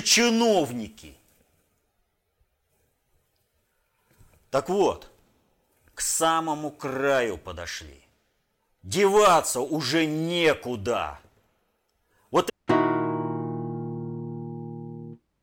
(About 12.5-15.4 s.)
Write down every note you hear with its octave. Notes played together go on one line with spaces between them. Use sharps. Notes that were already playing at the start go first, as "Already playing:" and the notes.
A#2 D#3 E4 F#4